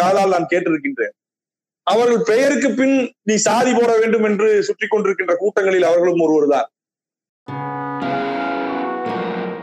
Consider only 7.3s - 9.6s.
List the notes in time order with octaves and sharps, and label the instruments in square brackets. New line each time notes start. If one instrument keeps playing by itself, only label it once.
[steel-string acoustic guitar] C#3 [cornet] B3
[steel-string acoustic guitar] B3 [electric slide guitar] C#4 E4 G#4 [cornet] F5
[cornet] F#4
[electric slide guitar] F#2 A2 F3 [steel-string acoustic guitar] A#3 A#4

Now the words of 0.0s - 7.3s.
காதால் நான் கேட்டிருக்கின்றேன். அவர்கள் பெயருக்கு பின் நீ சாதி போட வேண்டும் என்று சுற்றி கொண்டிருக்கின்ற கூட்டங்களில் அவர்களும் ஒருவர்தான்.